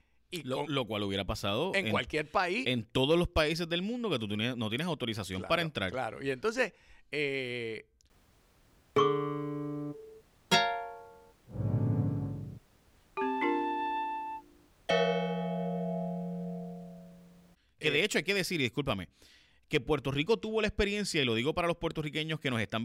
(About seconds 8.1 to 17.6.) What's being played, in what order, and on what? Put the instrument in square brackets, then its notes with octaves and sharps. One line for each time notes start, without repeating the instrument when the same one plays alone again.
[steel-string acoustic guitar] D3 [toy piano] G#4 C#6 D6
[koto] A#4 C#5 F5 A5 A#5
[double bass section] A#1 G#2 B2 D3 C#4
[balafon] C4 G4 [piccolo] A5
[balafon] D4 F4 A#4
[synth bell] F3 A#4 C#5 E5 F5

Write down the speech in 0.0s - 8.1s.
Y lo, cual hubiera pasado en, cualquier país. En todos los países del mundo que tú no tienes autorización para entrar. Claro, y entonces... Eh,